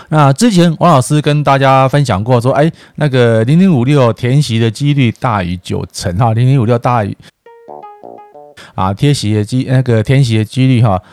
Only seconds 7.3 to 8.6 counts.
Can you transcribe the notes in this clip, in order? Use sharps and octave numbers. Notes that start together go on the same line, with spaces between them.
A#4
D2
G#4
A#1
G#4
D3